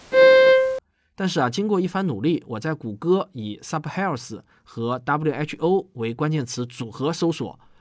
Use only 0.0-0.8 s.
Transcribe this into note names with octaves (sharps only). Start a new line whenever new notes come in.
C5